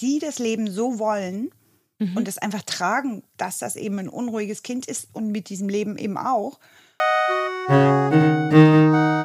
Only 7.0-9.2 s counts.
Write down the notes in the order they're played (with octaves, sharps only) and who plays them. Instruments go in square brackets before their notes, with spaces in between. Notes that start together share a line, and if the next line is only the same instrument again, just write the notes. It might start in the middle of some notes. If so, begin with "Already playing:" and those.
Already playing: [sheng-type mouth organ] D#5 F#5
F#4
[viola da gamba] C#3 [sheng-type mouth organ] G#4
[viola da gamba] D#3 [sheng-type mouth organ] F#5
[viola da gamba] D#3 [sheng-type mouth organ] D#4
[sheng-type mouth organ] F#5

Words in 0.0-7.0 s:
sie das Leben so wollen mhm. und das einfach tragen, dass das eben ein unruhiges Kind ist und mit diesem Leben eben auch